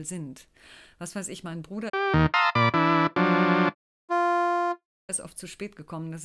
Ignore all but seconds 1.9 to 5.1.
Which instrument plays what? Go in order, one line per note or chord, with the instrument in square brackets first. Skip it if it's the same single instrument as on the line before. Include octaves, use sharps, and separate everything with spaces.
[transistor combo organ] G4
D#2 D#3
F5 A5 A#5 C6 D#6 E6
A#2 D5 B5 D6
E3 D4 E4
F3 F#3 D4
[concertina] F4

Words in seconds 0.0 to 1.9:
sind. Was weiß ich, mein Bruder